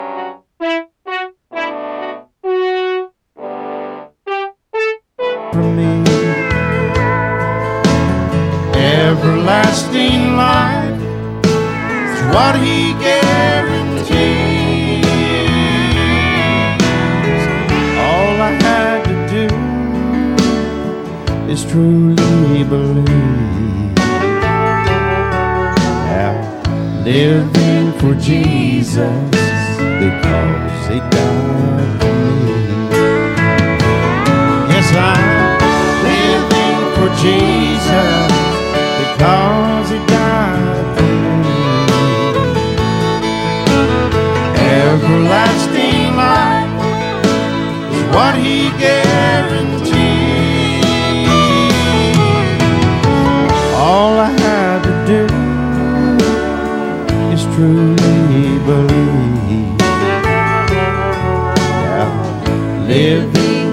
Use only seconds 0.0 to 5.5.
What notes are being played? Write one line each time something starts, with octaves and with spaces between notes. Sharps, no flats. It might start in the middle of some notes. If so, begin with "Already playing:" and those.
Already playing: G2 F#3 C#4
F#4
E4
F#4
B2 A3 D4 E4
F#4
F#4
D2 D3 G3 B3
G4
A4
G2 E3 A3 B4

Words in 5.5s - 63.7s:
for me. Everlasting life what He guarantees. All I had to do is truly believe. Now, living for Jesus because He died for me. Yes, I'm living for Jesus because Everlasting life is what he guaranteed. All I had to do is truly believe. Yeah, living